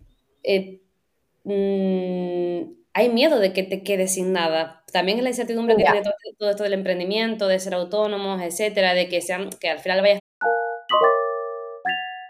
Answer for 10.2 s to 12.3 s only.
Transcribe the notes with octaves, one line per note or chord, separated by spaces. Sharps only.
A#4 F5 G#5 A5 F#6
D#5 C6 C#6 D#6 B6 F#7
A#4 C#5 E5 G5 D6 A6
F#5 G#6 A6 B6 F7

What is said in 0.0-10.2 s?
Eh, Mm, hay miedo de que te quedes sin nada. También es la incertidumbre que tiene todo, esto del emprendimiento, de ser autónomos, etcétera, de que, sean, que al final vayas